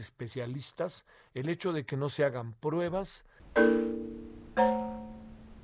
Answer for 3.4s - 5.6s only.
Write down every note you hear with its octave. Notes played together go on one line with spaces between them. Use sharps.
A#3 D4 E4 A4 A#4 D5
A3 C5 C#5 F#5 A#5